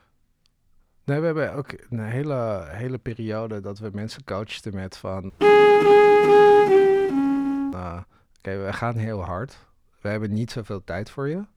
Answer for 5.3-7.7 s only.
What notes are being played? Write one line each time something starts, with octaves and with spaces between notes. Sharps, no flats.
G#4
G#4
G#4
G4
C#4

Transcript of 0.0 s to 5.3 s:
Nee, we hebben ook een hele, hele periode dat we mensen coachten met van...